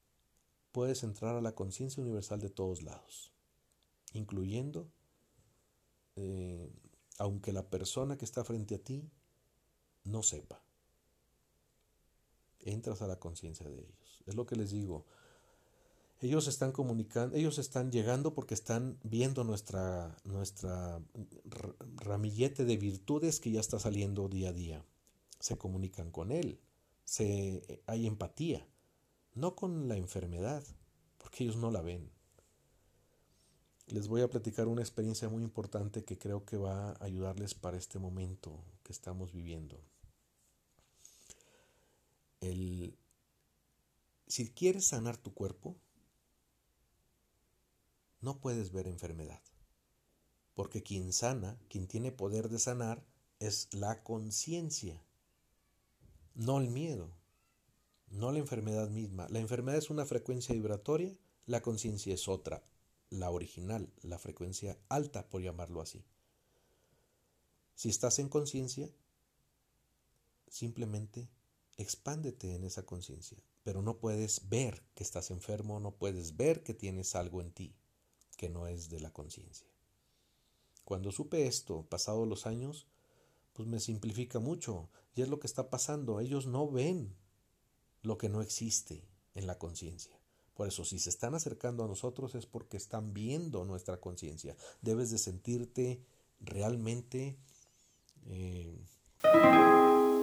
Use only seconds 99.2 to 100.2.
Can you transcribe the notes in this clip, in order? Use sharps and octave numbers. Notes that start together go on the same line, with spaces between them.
D#5
E4
C4
G#4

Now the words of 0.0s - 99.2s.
puedes entrar a la conciencia universal de todos lados, incluyendo, eh, aunque la persona que está frente a ti no sepa. Entras a la conciencia de ellos. Es lo que les digo. Ellos están comunicando, ellos están llegando porque están viendo nuestra, nuestra ramillete de virtudes que ya está saliendo día a día. Se comunican con él, se, hay empatía, no con la enfermedad, porque ellos no la ven. Les voy a platicar una experiencia muy importante que creo que va a ayudarles para este momento que estamos viviendo. El, si quieres sanar tu cuerpo, no puedes ver enfermedad. Porque quien sana, quien tiene poder de sanar, es la conciencia, no el miedo, no la enfermedad misma. La enfermedad es una frecuencia vibratoria, la conciencia es otra, la original, la frecuencia alta, por llamarlo así. Si estás en conciencia, simplemente expándete en esa conciencia, pero no puedes ver que estás enfermo, no puedes ver que tienes algo en ti que no es de la conciencia. Cuando supe esto, pasados los años, pues me simplifica mucho. Y es lo que está pasando. Ellos no ven lo que no existe en la conciencia. Por eso, si se están acercando a nosotros es porque están viendo nuestra conciencia. Debes de sentirte realmente, eh,